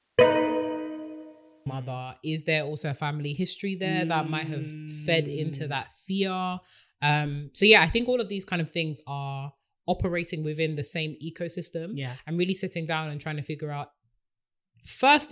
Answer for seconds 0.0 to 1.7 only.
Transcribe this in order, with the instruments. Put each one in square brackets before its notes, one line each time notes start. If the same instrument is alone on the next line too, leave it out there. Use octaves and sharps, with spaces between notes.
[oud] D#4 B4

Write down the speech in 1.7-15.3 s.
mother, is there also a family history there that might have fed into Mm. that fear? Um, so yeah, I think all of these kind of things are operating within the same ecosystem. Yeah. and really sitting down and trying to figure out first